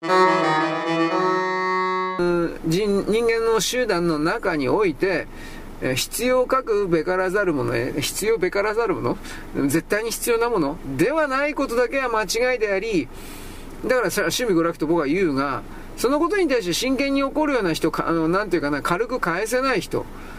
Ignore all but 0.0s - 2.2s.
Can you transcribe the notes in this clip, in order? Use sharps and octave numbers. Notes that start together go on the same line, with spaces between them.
E3
F#3
E3
D#3
E3
E3
E3
E3
F#3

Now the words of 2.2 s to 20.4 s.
人人間の集団の中において必要かくべからざるもの必要べからざるもの？絶対に必要なものではないことだけは間違いでありだから趣味娯楽と僕は言うがそのことに対して真剣に怒るような人あのなんていうかな軽く返せない人